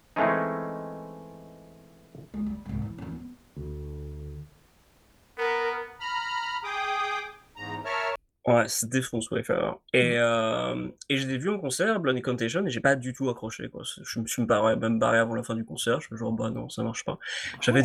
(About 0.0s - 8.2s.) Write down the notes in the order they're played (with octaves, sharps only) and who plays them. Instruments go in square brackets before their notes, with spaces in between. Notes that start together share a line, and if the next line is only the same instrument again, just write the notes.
[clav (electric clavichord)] E3 G#3 A3 C4 C#4 D#4
[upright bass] G#3
G3
C2 G#2
E3
E3 C#4
B3
[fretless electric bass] D2
[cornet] B3 [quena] A#4
[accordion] A#5 B5 F6
G#4 G5 D6 D#6
E2 G#2 A#5
A#4 C#5 E5 A5 F6